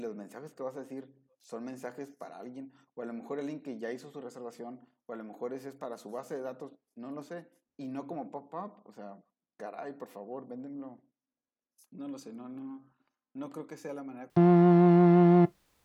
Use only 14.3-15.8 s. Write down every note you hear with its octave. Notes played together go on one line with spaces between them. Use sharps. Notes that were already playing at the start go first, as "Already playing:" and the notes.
F3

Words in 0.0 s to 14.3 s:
los mensajes que vas a decir son mensajes para alguien, o a lo mejor alguien que ya hizo su reservación, o a lo mejor ese es para su base de datos, no lo sé. Y no como pop-up, o sea, caray, por favor, véndemelo no lo sé, no, no, no creo que sea la manera